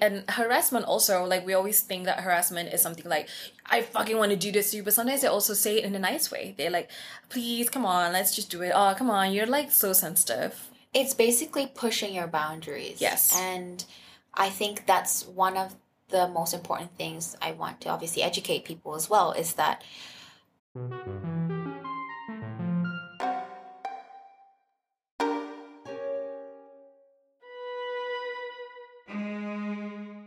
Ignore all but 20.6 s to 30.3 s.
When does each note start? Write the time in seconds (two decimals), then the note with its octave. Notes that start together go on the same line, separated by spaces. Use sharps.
20.75 B2
20.91 F#4
21.07 G2
21.24 E3
21.49 G4
21.66 C#4
21.84 C6
22.09 A#5
22.28 A3
22.42 A2
22.59 F3
22.84 F6
23.20 G3 C4 F#4
23.85 G5
25.20 D4 G4 A#4
25.85 C#4 G4 A#4 C#5 G#5
27.46 B4 B5
29.07 G#3